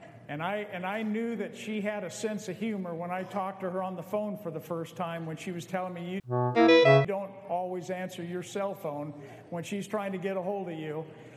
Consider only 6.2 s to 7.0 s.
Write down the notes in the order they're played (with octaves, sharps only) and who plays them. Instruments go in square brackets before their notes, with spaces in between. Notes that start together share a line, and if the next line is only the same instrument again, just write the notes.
[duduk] B2
[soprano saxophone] A#3 [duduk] E4
[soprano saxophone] B4
[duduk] C#3 [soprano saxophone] E5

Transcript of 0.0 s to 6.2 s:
And I, and I knew that she had a sense of humor when I talked to her on the phone for the first time when she was telling me you